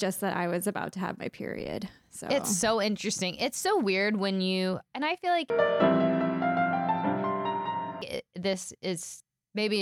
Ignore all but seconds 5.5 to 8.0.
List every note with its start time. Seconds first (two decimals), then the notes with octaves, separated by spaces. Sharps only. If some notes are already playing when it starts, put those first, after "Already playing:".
Already playing: D2 C3 A#4
5.59 D5
5.80 F2 E3 G3 C4 E4 E5
6.00 E5
6.21 E5
6.42 F5
6.57 F5
6.73 G5
6.89 A5
7.03 C3 G3 D4 F4
7.24 C6
7.45 A#5
7.65 A#5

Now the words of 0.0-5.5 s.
just that I was about to have my period. So It's so interesting. It's so weird when you, and I feel like